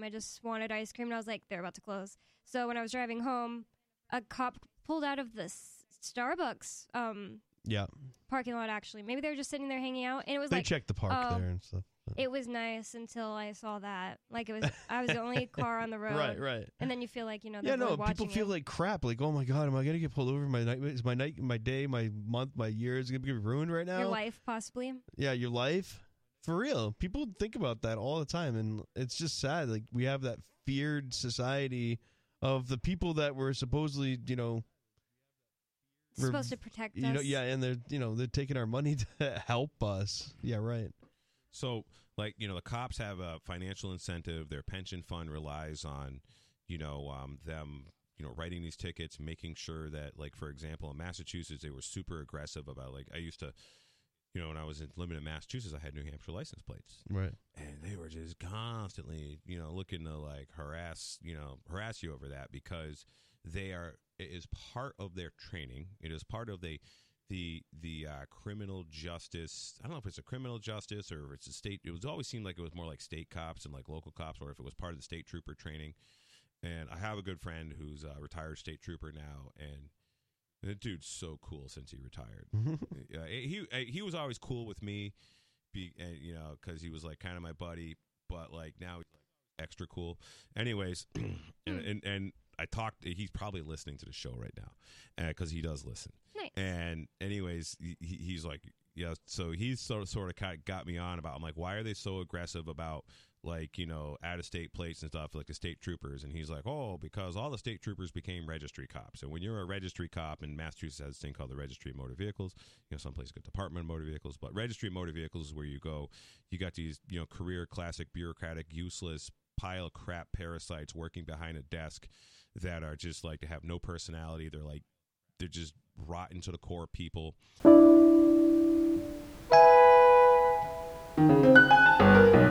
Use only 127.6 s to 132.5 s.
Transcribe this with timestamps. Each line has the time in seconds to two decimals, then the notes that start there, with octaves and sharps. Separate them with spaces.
127.65 D4 E4 D5
129.52 B4 E5 G#5
131.17 D#3
131.29 C#3
131.43 C4
131.56 F#6
131.71 G#5
131.86 A5
132.00 G1
132.15 A#4
132.33 B1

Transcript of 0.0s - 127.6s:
I just wanted ice cream, and I was like, they're about to close. So when I was driving home, a cop pulled out of the Starbucks um, Yeah, parking lot. Actually, maybe they were just sitting there hanging out, and it was they like check the park oh, there and stuff. it was nice until I saw that. Like it was, I was the only car on the road. Right, right. And then you feel like you know, Yeah, no, people feel you. like crap. Like, oh my god, am I gonna get pulled over? My night is my night, my day, my month, my year is gonna be ruined right now. your life possibly. Yeah, your life. For real. People think about that all the time and it's just sad. Like we have that feared society of the people that were supposedly, you know, It's We're- supposed to protect you us. know, yeah, and they're, you know, they're taking our money to help us. Yeah, right. So, like, you know, the cops have a financial incentive. Their pension fund relies on, you know, um, them, you know, writing these tickets, making sure that, like, for example, in Massachusetts, they were super aggressive about, like, I used to, you know, when I was in limited Massachusetts, I had New Hampshire license plates. Right. and they were just constantly you know looking to like harass you know harass you over that because they are it is part of their training. It is part of the the the uh, criminal justice i don't know if it's a criminal justice or if it's a state it was always seemed like it was more like state cops and like local cops or if it was part of the state trooper training. And i have a good friend who's a retired state trooper now and the dude's so cool since he retired. Uh, he he was always cool with me be and you know because he was like kind of my buddy but like now extra cool. Anyways and, hmm. and and i talked he's probably listening to the show right now uh, because he does listen. Nice. and anyways he, he- he's like yeah so he's sort of sort of kind of got me on about i'm like why are they so aggressive about like you know out of state plates and stuff like the state troopers? And he's like oh because all the state troopers became registry cops. And when you're a registry cop and massachusetts has this thing called the registry of motor vehicles you know some places got department of motor vehicles. But registry of motor vehicles is where you go. You got these you know career classic bureaucratic useless pile of crap parasites working behind a desk that are just like to have no personality. They're like they're just rotten to the core people.